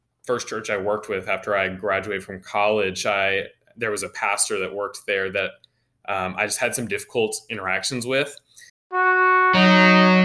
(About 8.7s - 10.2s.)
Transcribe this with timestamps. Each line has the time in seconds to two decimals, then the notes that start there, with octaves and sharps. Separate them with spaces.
8.93 F#4
9.54 F#3 D#4